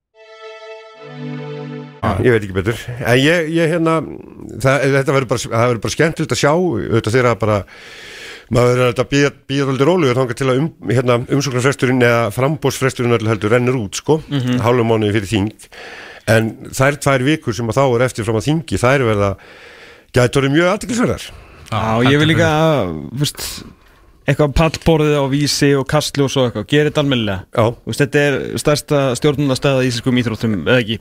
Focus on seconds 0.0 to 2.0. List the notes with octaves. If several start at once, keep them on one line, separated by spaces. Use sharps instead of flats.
A4 E5
D3 B3 A4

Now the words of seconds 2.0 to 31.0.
Ég veit ekki betur. En ég, ég hérna það, Þetta verður bara, það verður bara skemmtilegt að sjá. Auðvitað þegar að bara maður er að býða alltaf rólegur þangað til að um, hérna, umsóknarfresturinn eða frambósfresturinn öll heldur rennur út sko, mm -hmm. hálfum mánuði fyrir þing en þær tvær vikur sem að þá er eftir fram að þingi, þær verða orðið mjög aðtiklisverðar Já, ég vil líka fyrst, eitthvað pallborðið á vísi og kastli og svo eitthvað, gerir þetta almennilega. Þetta er stærsta stjórnunastæða í íslenskum íþróttum, eða ekki?